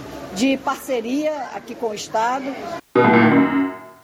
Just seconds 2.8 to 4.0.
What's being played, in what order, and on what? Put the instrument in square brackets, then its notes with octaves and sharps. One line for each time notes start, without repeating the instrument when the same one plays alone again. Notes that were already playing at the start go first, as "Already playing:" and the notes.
[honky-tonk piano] B2
A2
A#2
D#3
F#2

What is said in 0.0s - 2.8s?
de parceria aqui com o Estado,